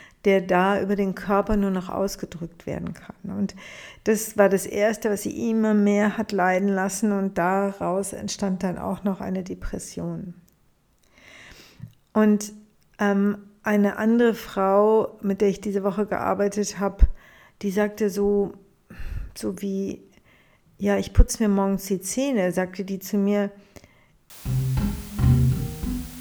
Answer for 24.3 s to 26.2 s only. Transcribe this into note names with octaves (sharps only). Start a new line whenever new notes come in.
C3
G#3
D#2 C3
D#3
B3